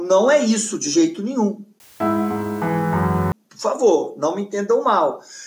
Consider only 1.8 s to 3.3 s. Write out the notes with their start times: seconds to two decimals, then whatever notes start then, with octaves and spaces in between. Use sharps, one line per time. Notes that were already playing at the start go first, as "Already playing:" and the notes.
2.00 G#2 E4
2.30 G#2
2.62 E3
2.92 F#2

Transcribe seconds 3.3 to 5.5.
Por favor, não me entendam mal.